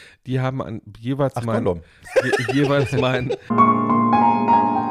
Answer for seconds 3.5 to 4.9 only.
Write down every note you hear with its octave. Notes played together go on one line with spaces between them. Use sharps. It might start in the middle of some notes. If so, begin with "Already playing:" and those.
Already playing: A#2 G#3 C6
C#6
A#2 C6
G#5
A#5
G#3
A#5
G#5
G5